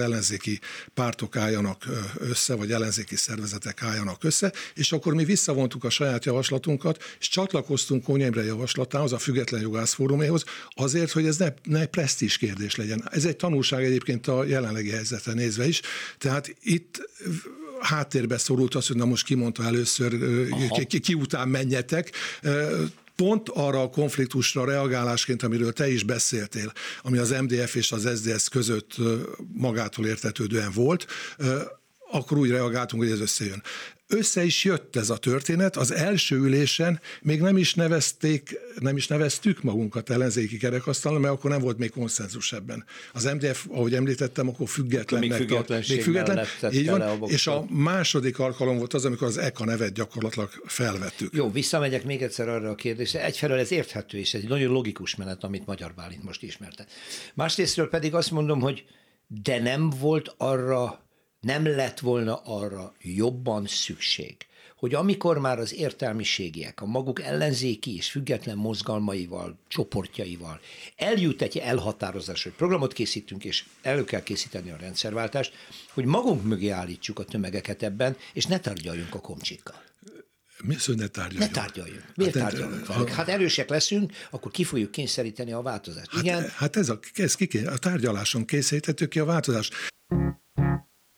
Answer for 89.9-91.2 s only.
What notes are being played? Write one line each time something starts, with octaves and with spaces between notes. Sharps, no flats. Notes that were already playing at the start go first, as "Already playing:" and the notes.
C#2 C#3 F3
C#2 C#3 F3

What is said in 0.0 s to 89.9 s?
ellenzéki pártok álljanak össze, vagy ellenzéki szervezetek álljanak össze, és akkor mi visszavontuk a saját javaslatunkat, és csatlakoztunk Kónya Imre javaslatához, a Független Jogászfóruméhoz, azért, hogy ez ne, ne presztis kérdés legyen. Ez egy tanulság egyébként a jelenlegi helyzetre nézve is. Tehát itt háttérbe szorult az, hogy na most kimondta először, ki, ki, ki után menjetek, pont arra a konfliktusra reagálásként, amiről te is beszéltél, ami az MDF és az SDS között magától értetődően volt, akkor úgy reagáltunk, hogy ez összejön össze is jött ez a történet. Az első ülésen még nem is nevezték, nem is neveztük magunkat ellenzéki kerekasztalon, mert akkor nem volt még konszenzus ebben. Az MDF, ahogy említettem, akkor függetlennek még még független, így van, a és a második alkalom volt az, amikor az EKA nevet gyakorlatilag felvettük. Jó, visszamegyek még egyszer arra a kérdésre. Egyfelől ez érthető, és ez egy nagyon logikus menet, amit Magyar Bálint most ismerte. Másrésztről pedig azt mondom, hogy de nem volt arra nem lett volna arra jobban szükség, hogy amikor már az értelmiségiek a maguk ellenzéki és független mozgalmaival, csoportjaival eljut egy elhatározás, hogy programot készítünk, és elő kell készíteni a rendszerváltást, hogy magunk mögé állítsuk a tömegeket ebben, és ne tárgyaljunk a komcsikkal. Mi az, hogy ne tárgyaljunk? Ne tárgyaljunk. Miért hát, tárgyalunk ha, Hát erősek leszünk, akkor ki fogjuk kényszeríteni a változást. Hát, Igen? hát ez a, ez ki, a tárgyaláson készítettük ki a változást.